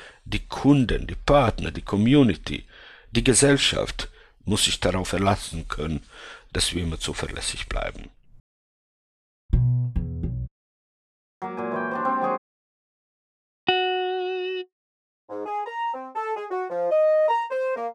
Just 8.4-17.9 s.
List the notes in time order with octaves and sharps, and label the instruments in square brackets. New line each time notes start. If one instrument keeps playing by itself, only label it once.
[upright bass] B2
E2
B1
[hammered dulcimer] F#3 A#3
A#2 G#5
E3 C#5 G5
D4 G4 C5
C4
F#3 G#3 G#4 C#5
[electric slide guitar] F#4
[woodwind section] G#2
G#4
A#5
C4
A4
G#4
F#4
F3
D#5
A#5
C5
A#3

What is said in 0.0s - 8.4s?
Die Kunden, die Partner, die Community, die Gesellschaft muss sich darauf verlassen können, dass wir immer zuverlässig bleiben.